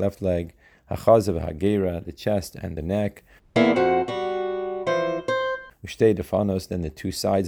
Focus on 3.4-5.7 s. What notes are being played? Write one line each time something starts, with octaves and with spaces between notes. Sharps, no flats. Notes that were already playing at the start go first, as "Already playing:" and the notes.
E2 D3 A#3 B3 E4 G#5
F2 F#4 C5 F#5
G3 F#4
E3 F3 C5
C5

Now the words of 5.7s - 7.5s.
Ushtei defanos, then the two sides